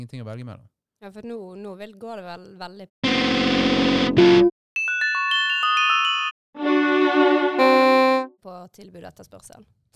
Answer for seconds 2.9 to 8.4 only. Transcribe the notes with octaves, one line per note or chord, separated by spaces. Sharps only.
F#1 B3 C4
F#3 F4 A4
E7
F#6
A6
C#6
G7
F7
D#6
D#7
E6
F#7
D4 F#4
C4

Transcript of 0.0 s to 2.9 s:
ingenting å velge mellom. Ja, for nå, nå går det vel veldig